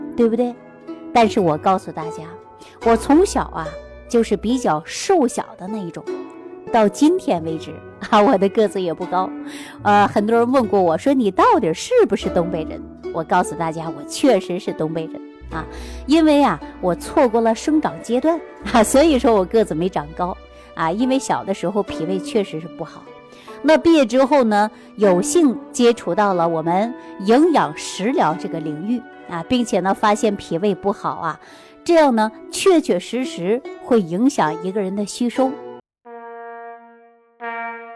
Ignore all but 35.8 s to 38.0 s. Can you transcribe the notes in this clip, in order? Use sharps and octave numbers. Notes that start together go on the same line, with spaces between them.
A#3
A#3